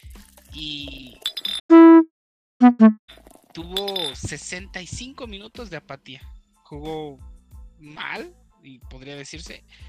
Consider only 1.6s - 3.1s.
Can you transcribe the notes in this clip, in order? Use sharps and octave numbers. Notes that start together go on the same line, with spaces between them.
E4
B3
A3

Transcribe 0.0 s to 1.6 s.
y